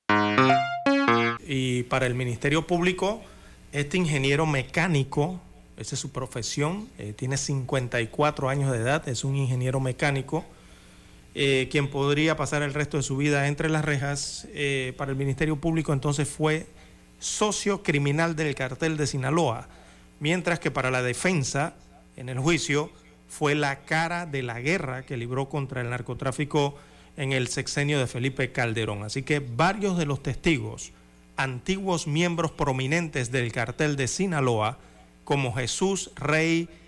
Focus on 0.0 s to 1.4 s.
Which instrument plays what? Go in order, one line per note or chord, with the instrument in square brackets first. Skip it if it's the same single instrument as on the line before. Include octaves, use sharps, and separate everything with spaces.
[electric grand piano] G#2
C3
F5
C#4
A#2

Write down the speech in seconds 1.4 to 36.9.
Y para el Ministerio Público, este ingeniero mecánico esa es su profesión, eh, tiene 54 años de edad, es un ingeniero mecánico, eh, quien podría pasar el resto de su vida entre las rejas. Para el Ministerio Público entonces fue socio criminal del cartel de Sinaloa, mientras que para la defensa, en el juicio, fue la cara de la guerra que libró contra el narcotráfico en el sexenio de Felipe Calderón. Así que varios de los testigos, antiguos miembros prominentes del cartel de Sinaloa, como Jesús Rey